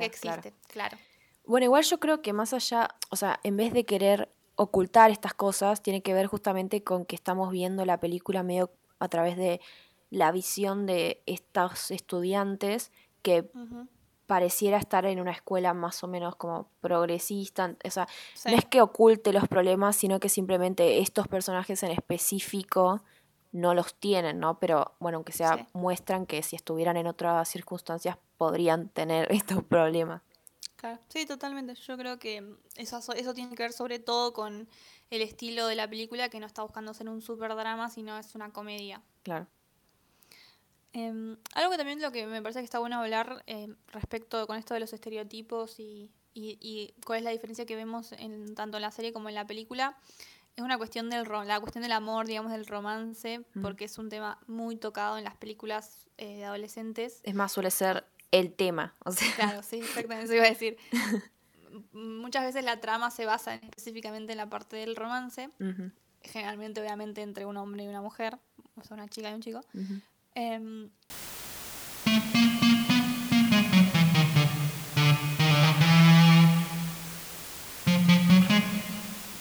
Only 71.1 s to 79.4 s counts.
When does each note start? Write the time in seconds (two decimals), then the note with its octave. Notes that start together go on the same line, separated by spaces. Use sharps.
72.07 A3
72.35 A#3
72.62 A#3
72.90 B3
73.32 A#3
73.52 G#3
73.73 F#3
73.94 E3
74.15 D#3
74.36 D3
74.97 D3
75.39 D#3
75.51 D3
75.63 D#3
75.81 E3
77.87 F3
78.09 F3
78.30 F#3
78.50 G#3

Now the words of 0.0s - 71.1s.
que existe, claro. Bueno, igual yo creo que más allá, o sea, en vez de querer ocultar estas cosas, tiene que ver justamente con que estamos viendo la película medio a través de la visión de estos estudiantes que pareciera estar en una escuela más o menos como progresista. O sea, no es que oculte los problemas, sino que simplemente estos personajes en específico no los tienen, ¿no? Pero bueno, aunque sea, muestran que si estuvieran en otras circunstancias podrían tener estos problemas. Claro, sí, totalmente. Yo creo que eso, eso tiene que ver sobre todo con el estilo de la película, que no está buscando ser un super drama, sino es una comedia. Claro. Em, algo que también lo que me parece que está bueno hablar eh, respecto con esto de los estereotipos y, y, cuál es la diferencia que vemos en tanto en la serie como en la película es una cuestión del la cuestión del amor, digamos, del romance, porque es un tema muy tocado en las películas eh, de adolescentes. Es más, suele ser el tema. O sea. Claro, sí, exactamente eso iba a decir. Muchas veces la trama se basa específicamente en la parte del romance, generalmente obviamente entre un hombre y una mujer, o sea, una chica y un chico. Em,